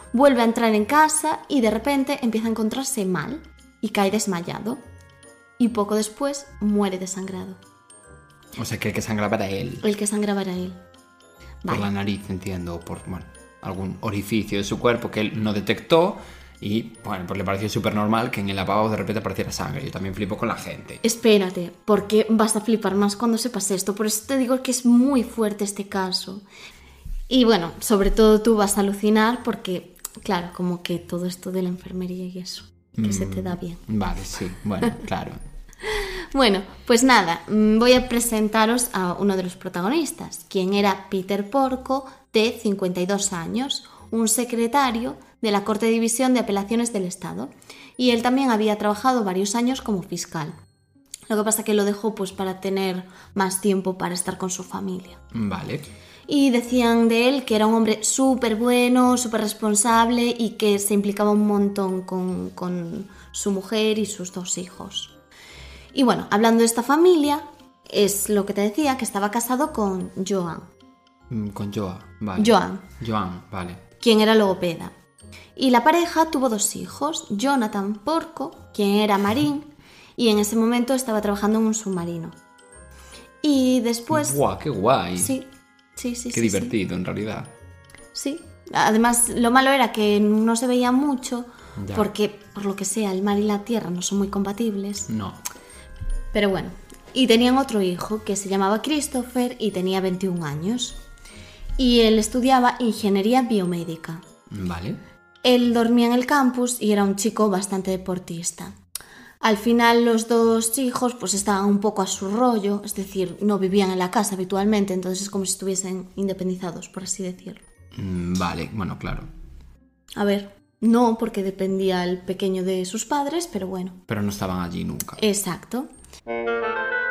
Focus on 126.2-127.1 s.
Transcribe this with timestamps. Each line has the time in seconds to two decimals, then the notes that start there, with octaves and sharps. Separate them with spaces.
126.27 A#2
126.46 A#3
126.62 A3
126.76 C5
126.91 B4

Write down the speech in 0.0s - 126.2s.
vuelve a entrar en casa y de repente empieza a encontrarse mal y cae desmayado. Y poco después muere desangrado. O sea, que el que sangraba era él. El que sangraba era él. Por la nariz, entiendo, o por bueno, algún orificio de su cuerpo que él no detectó. Y bueno, pues le pareció súper normal que en el lavabo de repente apareciera sangre. Yo también flipo con la gente. Espérate, porque vas a flipar más cuando sepas esto. Por eso te digo que es muy fuerte este caso. Y bueno, sobre todo tú vas a alucinar porque, claro, como que todo esto de la enfermería y eso, que se te da bien. Vale, sí, bueno, claro. Bueno, pues nada, mm, voy a presentaros a uno de los protagonistas, quien era Peter Porco, de 52 años, un secretario de la Corte de División de Apelaciones del Estado. Y él también había trabajado varios años como fiscal. Lo que pasa que lo dejó pues para tener más tiempo para estar con su familia. Vale. Y decían de él que era un hombre súper bueno, súper responsable y que se implicaba un montón con, con su mujer y sus dos hijos. Y bueno, hablando de esta familia, es lo que te decía, que estaba casado con Joan, Mm, Con Joa, vale. Joan. Joan, vale. Quien era logopeda. Y la pareja tuvo dos hijos, Jonathan Porco, quien era marín, y en ese momento estaba trabajando en un submarino. Y después... Guau, qué guay. Sí, sí, sí. Qué sí, sí. divertido, en realidad. Sí. Además, lo malo era que no se veía mucho, Ya. porque por lo que sea, el mar y la tierra no son muy compatibles. No. Pero bueno, y tenían otro hijo que se llamaba Christopher y tenía 21 años. Y él estudiaba ingeniería biomédica. Vale. Él dormía en el campus y era un chico bastante deportista. Al final los dos hijos pues estaban un poco a su rollo, es decir, no vivían en la casa habitualmente, entonces es como si estuviesen independizados, por así decirlo. Mm, Vale, bueno, claro. A ver, no porque dependía el pequeño de sus padres, pero bueno. Pero no estaban allí nunca. Exacto.